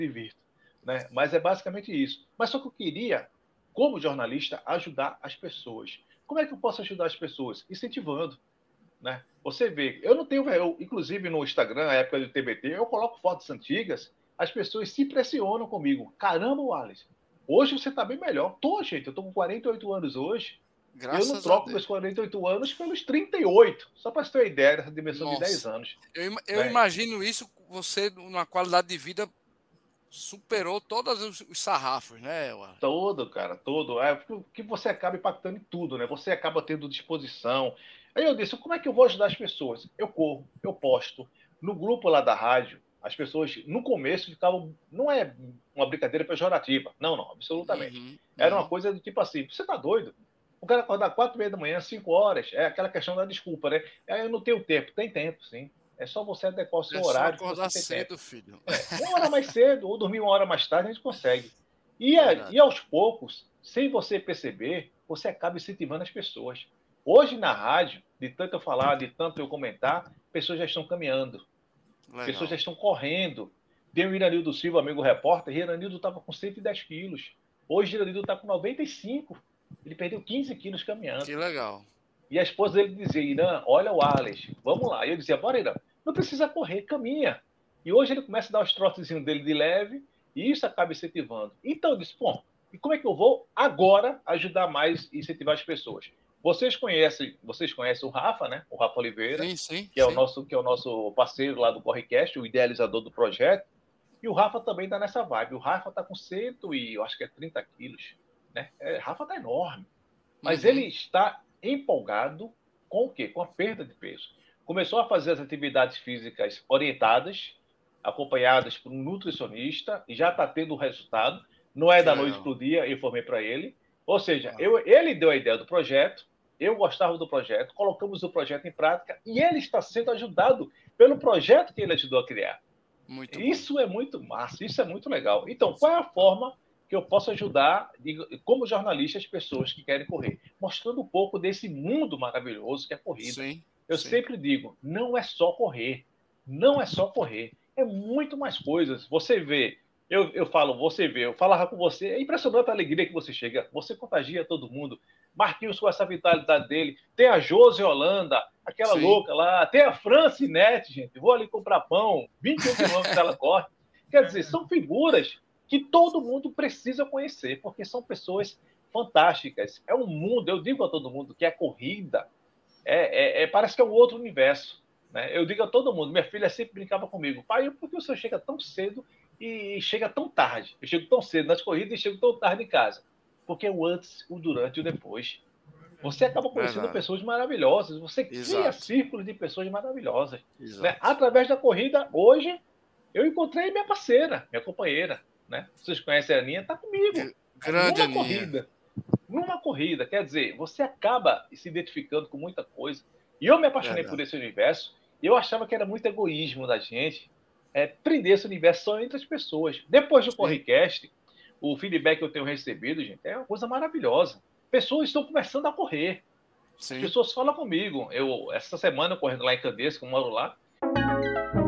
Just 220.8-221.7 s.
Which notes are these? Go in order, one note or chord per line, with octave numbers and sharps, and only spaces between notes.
C4 C#4 E4
A#1 A#2 C#5 G#5 F#6 A#6
G#4 C#5
G6 B6
E5
C2 A2 G3 D#4